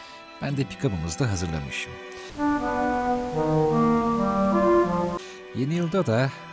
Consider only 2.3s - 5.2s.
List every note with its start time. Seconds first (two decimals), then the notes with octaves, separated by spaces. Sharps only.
2.36 D4
2.58 B3
3.30 D#3
3.66 A#3
4.12 G3
4.53 F4
4.84 F3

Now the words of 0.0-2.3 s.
ben de pikabımızda hazırlamışım.